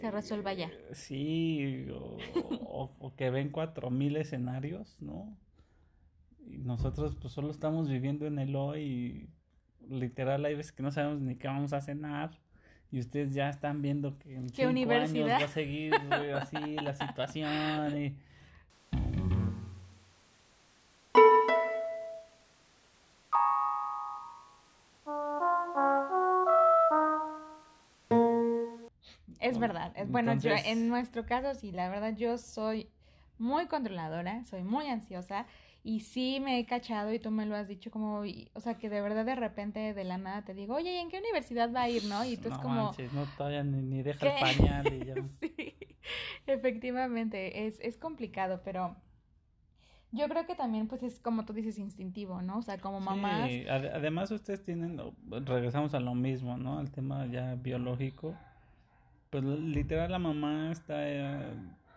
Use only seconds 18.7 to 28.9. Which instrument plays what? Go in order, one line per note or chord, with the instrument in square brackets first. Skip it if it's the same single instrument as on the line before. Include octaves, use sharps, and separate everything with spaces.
[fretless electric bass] F#1 B1
F1 F#2
F#2 A2
[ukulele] A4 B5
E5
[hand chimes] G#5 A#5 B5 C#6 D#6
[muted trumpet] D4
F4
C#4
F#4
E5
D#4
[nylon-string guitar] A#3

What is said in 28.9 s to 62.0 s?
Es verdad, es bueno, yo en nuestro caso sí, la verdad yo soy muy controladora, soy muy ansiosa y sí me he cachado y tú me lo has dicho como, o sea, que de verdad de repente de la nada te digo, oye, ¿y en qué universidad va a ir, no? Y tú es como... Manches, no, todavía ni, deja el pañal y ya. sí, efectivamente, es, es complicado, pero yo creo que también, pues, es como tú dices, instintivo, ¿no? O sea, como mamás... Sí, además ustedes tienen, regresamos a lo mismo, ¿no? Al tema ya biológico. Pues literal la mamá está eh,